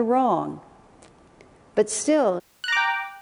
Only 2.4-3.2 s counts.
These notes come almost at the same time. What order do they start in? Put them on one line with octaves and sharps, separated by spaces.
F#6 A#5 D6 G5